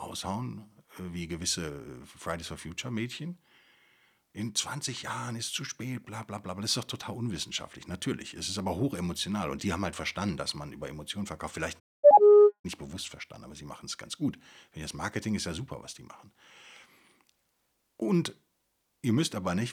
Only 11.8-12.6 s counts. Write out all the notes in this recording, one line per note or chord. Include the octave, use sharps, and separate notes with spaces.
D5
G#5
G#4